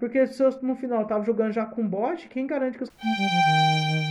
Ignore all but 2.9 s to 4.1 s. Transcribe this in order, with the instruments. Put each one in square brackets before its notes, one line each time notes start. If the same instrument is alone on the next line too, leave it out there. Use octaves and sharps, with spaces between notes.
[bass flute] A3 [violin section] G5
[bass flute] G3
F3
D#3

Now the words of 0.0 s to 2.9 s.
Porque se eu, no final eu tava jogando já com bot, quem garante que os